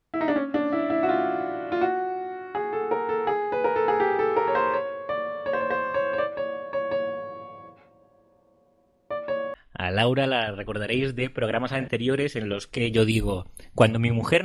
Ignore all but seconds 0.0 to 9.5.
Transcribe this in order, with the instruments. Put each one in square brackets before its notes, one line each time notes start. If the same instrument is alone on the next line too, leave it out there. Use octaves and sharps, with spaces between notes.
[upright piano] E4
D#4
D4
C#4
D4
E4
E4
F#4
F4
F4
F#4
G#4
A4
A#4
A4
G#4
B4
A#4
A4
G#4
G4
A4
A#4
C#5
C5
C#5
D5
C#5
C5
C#5
C5
C#5
C#5
D5
C#5
C#5
C#5
D5
C#5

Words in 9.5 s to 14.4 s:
A Laura la recordaréis de programas anteriores en los que yo digo, cuando mi mujer